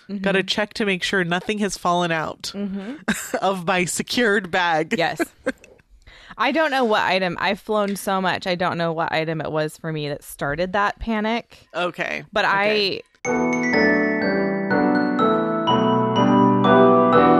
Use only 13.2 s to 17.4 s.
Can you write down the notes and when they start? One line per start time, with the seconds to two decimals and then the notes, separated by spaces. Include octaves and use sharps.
13.25 E3 B3 F#4 A4 C#7
13.53 C#7
13.63 B6
13.73 F#3 A3 D4 A4 A6
14.21 E3 G3 C#4 G6
14.70 F#3 B3 D4 F#4 A4 F#6
14.95 F#6
15.19 E3 A3 E4 A4 E6
15.67 B2 F#3 A3 B5
16.16 B2 G3 D4 G4 B5
16.64 F#3 B3 E4 G4 B4 D6
17.12 E3 B3 D4 F#4 E6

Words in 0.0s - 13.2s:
got to check to make sure nothing has fallen out of my secured bag. Mm-hmm. Yes. I don't know what item. I've flown so much. I don't know what item it was for me that started that panic. Okay. But Okay.